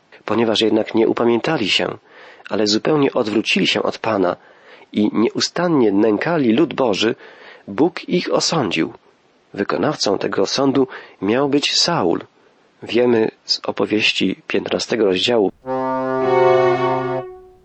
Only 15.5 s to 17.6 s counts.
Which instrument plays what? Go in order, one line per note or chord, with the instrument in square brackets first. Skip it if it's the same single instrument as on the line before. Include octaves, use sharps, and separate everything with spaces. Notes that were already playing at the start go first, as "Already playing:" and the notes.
[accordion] C3
[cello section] F#4